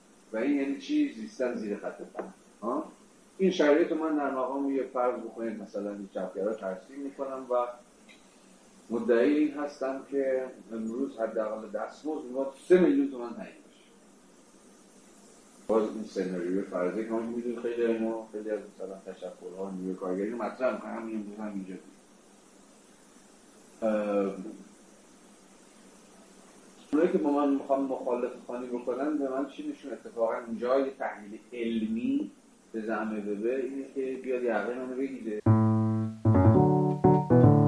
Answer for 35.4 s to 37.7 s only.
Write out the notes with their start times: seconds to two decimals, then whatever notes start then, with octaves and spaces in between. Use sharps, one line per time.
35.46 A2
36.25 A2
36.34 F#2
36.45 A2
36.55 D3 F#3
37.04 D3 F#3
37.30 B2 E3
37.43 A2 D3